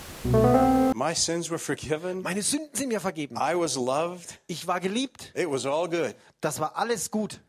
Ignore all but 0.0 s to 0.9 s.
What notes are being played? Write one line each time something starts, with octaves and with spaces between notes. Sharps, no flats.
C2 B2
A3
B3
C4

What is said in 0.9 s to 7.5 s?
My sins were forgiven. Meine Sünden sind mir vergeben. I was loved. Ich war geliebt. It was all good Das war alles gut.